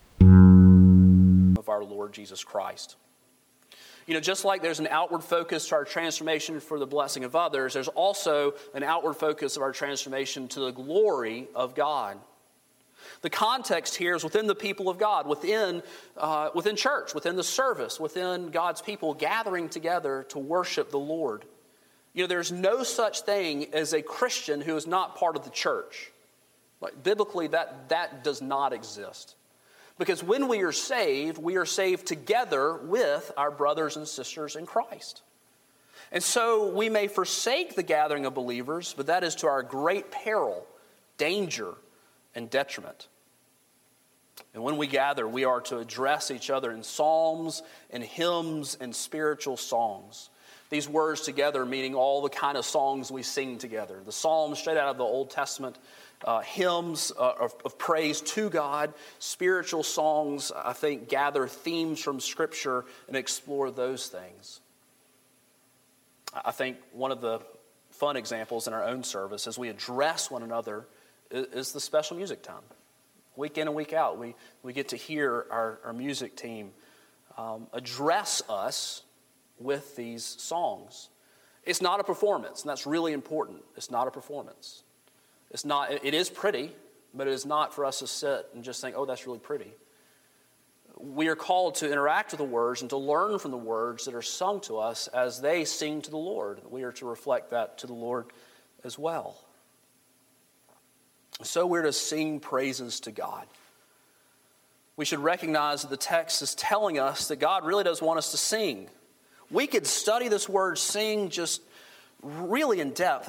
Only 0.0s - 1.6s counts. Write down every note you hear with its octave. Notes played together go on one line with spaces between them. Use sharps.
F#2